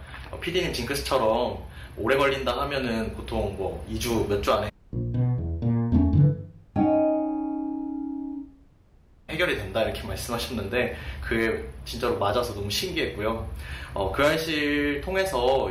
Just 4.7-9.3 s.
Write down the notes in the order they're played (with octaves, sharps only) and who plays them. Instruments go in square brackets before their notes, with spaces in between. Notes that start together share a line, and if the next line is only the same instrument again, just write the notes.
[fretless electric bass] A#1
B2
E2
A#2
E2 A3 A#3 C#4
G2 D3 E3
[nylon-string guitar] C#4 D#4 D#5 F#5 G5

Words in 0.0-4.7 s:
어, PD님 징크스처럼 오래 걸린다 하면은 보통 뭐 2주 몇주 안에